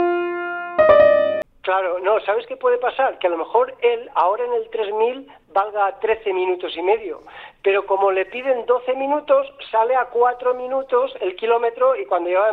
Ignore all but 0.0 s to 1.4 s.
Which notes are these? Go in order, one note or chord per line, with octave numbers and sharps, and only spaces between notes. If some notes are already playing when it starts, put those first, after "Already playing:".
Already playing: F4
D#5
D5
D#5